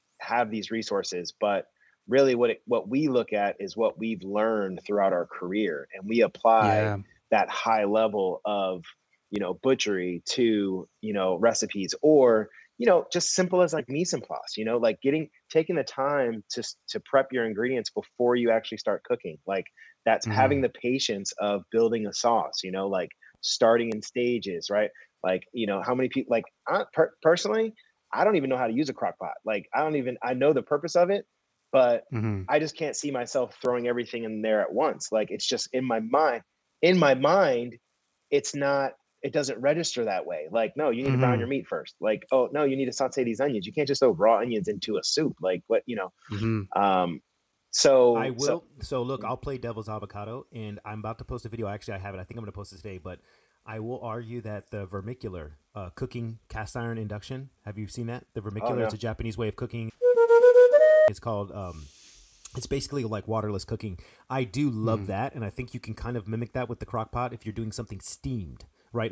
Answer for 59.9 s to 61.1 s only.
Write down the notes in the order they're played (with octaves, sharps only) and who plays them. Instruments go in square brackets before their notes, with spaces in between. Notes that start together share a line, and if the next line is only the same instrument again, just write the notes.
[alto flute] B4
A#4
A#4
B4
B4
D5
D#5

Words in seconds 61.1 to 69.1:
It's called. Um, it's basically like waterless cooking. I do love Hmm. that, and I think you can kind of mimic that with the crock pot if you're doing something steamed, right?